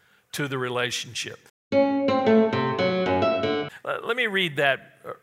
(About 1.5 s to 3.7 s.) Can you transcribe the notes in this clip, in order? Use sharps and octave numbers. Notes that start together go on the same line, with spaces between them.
C#4
C4
A3
C3
F#3
F#2
E5
D3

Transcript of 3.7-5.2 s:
Uh, let me read that